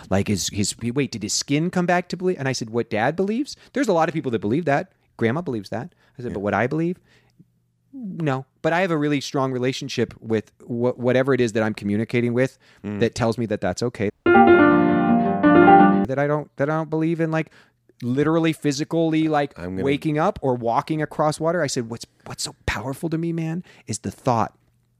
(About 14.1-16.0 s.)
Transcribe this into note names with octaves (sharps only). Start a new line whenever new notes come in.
F4
A#3 G4
F4
G2
D4
F3
G2
A#3
G2
F3 D4
F4
G2
G4
G3 D4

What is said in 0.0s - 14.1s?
Like his his wait, did his skin come back to believe? And I said, what Dad believes? There's a lot of people that believe that. Grandma believes that. I said, but what I believe, no. But I have a really strong relationship with wh- whatever it is that I'm communicating with Mm. that tells me that that's okay.